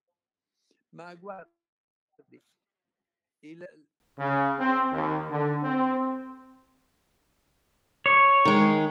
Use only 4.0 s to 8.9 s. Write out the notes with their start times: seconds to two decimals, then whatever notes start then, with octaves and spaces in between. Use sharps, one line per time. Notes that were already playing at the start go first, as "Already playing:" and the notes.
4.18 C#3
4.59 C4
4.92 D#2
5.30 D3
5.63 C4
8.06 C#5
8.45 D#3 G#3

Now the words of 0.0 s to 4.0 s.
Ma guardi, il,